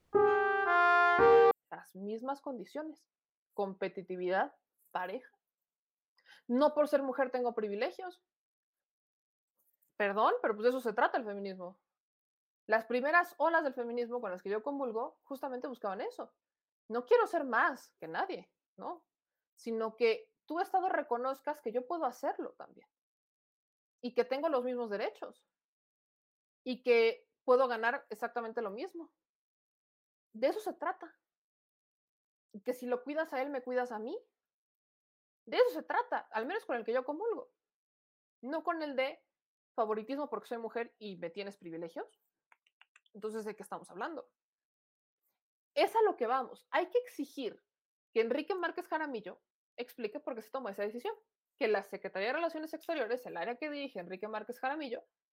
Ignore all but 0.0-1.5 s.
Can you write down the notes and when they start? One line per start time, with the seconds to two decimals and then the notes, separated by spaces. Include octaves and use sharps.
0.14 G4 G#4
0.66 F4
1.19 G4 A#4